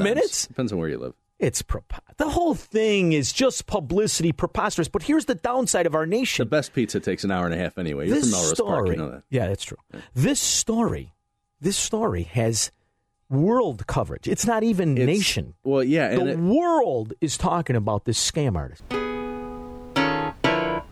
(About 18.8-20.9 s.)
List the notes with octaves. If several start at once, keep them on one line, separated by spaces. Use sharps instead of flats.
B3 G#4
D#3 C#4 F4 G#4 A4
D3 F3 E4 A#4 B4 C#5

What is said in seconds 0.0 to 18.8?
minutes? Depends on where you live. It's prepo- the whole thing is just publicity, preposterous. But here's the downside of our nation. The best pizza takes an hour and a half anyway. You're this from Melrose story, Park, you know that. yeah, that's true. This story, this story has world coverage. It's not even It's- nation. Well, yeah, and The it- world is talking about this scam artist.